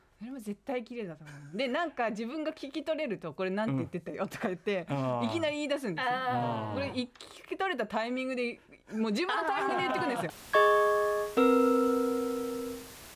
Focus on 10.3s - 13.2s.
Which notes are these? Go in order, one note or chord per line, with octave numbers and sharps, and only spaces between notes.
G#4 D#5 C#6 G#6
C4 A#4 B4 E6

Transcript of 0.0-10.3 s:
それも絶対綺麗だと思う。でなんか自分が聞き取れるとこれなんて言ってたよとか言って、あー。いきなり言い出すんですよ。これ聞き取れたタイミングでもう自分のタイミングで言ってくるんですよ。